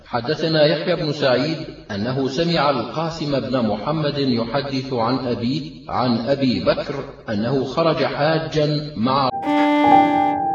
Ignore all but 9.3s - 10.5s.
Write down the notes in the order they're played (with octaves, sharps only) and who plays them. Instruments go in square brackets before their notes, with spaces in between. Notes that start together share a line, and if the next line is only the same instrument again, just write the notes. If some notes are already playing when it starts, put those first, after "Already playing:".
Already playing: [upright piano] G5
[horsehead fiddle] D4
[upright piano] G#5
G5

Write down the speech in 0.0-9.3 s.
حدثنا يحيى بن سعيد أنه سمع القاسم بن محمد يحدث عن أبيه عن أبي بكر أنه خرج حاجا مع